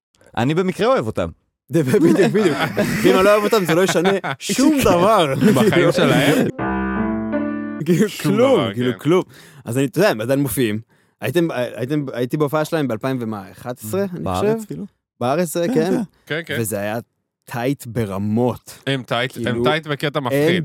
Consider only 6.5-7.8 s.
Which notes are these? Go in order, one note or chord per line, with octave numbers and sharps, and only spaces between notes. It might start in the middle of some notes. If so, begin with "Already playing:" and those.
Already playing: C4
C2
A2
D4